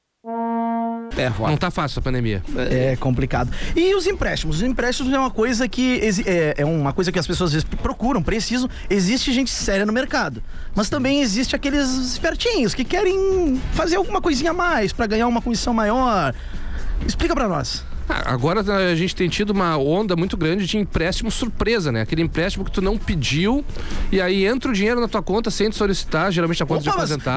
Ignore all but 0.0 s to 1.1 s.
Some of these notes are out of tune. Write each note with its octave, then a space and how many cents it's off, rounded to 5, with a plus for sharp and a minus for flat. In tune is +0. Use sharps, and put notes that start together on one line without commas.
A#3 -20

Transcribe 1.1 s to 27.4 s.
É. Não tá fácil a pandemia. É complicado. E os empréstimos? Os empréstimos é uma coisa que é, é uma coisa que as pessoas às vezes procuram, precisam. Existe gente séria no mercado, mas também existe aqueles espertinhos que querem fazer alguma coisinha a mais pra ganhar uma comissão maior. Explica pra nós. Ah, Agora a gente tem tido uma onda muito grande de empréstimo surpresa, né? Aquele empréstimo que tu não pediu e aí entra o dinheiro na tua conta sem te solicitar, geralmente a conta de Opa, mas aposentados.